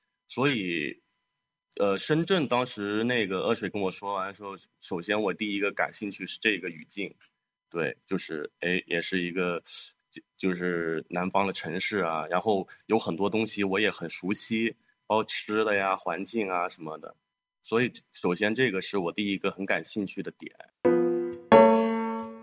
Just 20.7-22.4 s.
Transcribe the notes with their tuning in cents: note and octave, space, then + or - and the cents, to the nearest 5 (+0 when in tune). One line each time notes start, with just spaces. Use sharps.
F3 +0 B3 +0
A3 +40 C#5 +0